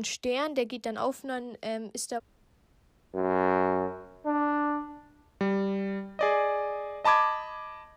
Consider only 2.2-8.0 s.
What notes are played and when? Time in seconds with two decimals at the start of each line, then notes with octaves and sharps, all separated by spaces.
3.15 F#2
4.26 D4
5.41 G3
6.19 G#4 D5 D#5
7.04 D#5 A5 B5 D6 G#6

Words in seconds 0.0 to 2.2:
ein Stern, der geht dann auf und dann ähm, ist da